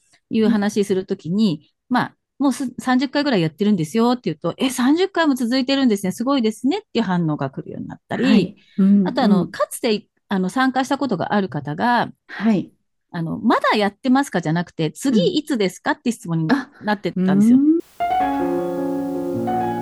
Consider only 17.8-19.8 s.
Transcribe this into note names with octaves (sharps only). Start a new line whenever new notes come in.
F5
F#5
C#4 G#5
F3
C#4
C#4
F3
F3
A#2
F#5
F3
G#5